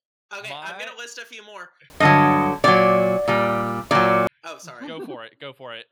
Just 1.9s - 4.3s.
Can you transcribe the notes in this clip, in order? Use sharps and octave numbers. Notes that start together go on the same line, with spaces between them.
G2 D3 F#3 D#5
A#2 F#3 D5
A#2 G3
A#2 F#3 D5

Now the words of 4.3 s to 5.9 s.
Oh, sorry. go for it, go for it.